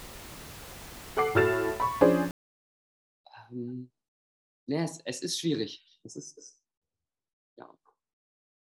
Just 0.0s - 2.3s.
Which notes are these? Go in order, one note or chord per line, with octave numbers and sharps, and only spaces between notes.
A4 F#5 D6 C7
A2 F#4 A4 F6 A6 E7
B5 C#6
F3 C#4 D4 G#4 C5